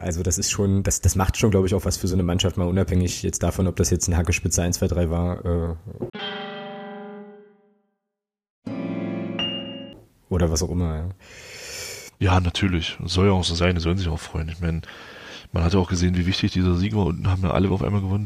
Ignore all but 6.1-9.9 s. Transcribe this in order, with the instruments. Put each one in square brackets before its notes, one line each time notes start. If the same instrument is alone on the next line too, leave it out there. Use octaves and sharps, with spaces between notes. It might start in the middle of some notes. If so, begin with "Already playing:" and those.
[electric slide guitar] G#3 G4
[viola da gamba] A2 F3 G3 [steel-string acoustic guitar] C4 C#4
[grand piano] F7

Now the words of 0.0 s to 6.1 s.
Also das ist schon, das, das macht schon, glaube ich, auch was für so eine Mannschaft, mal unabhängig jetzt davon, ob das jetzt ein Hackespitze 1, 2, 3 war äh,